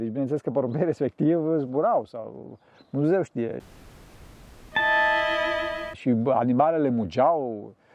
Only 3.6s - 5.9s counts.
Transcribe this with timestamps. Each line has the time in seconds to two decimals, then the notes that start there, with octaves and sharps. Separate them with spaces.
4.76 E4 D#5 A5